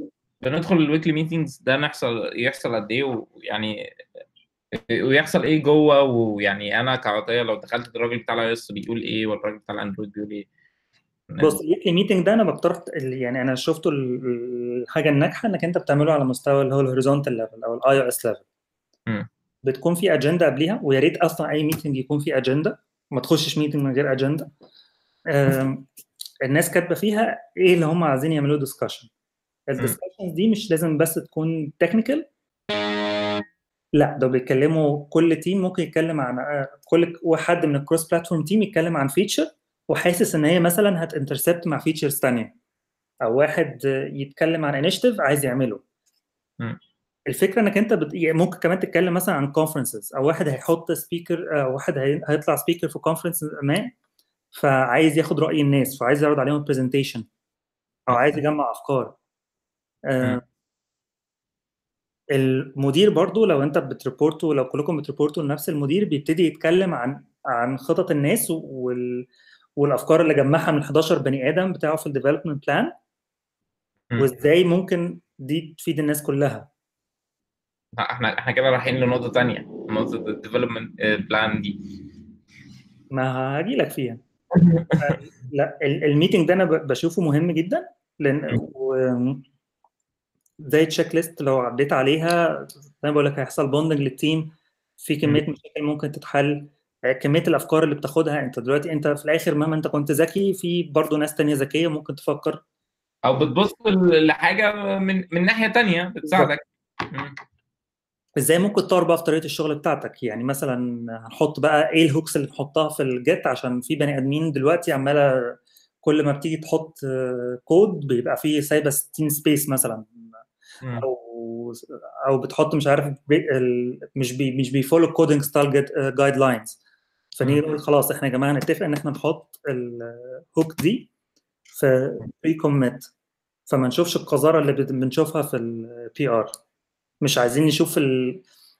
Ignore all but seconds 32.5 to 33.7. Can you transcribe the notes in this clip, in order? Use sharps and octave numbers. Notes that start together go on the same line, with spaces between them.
G#3 D#4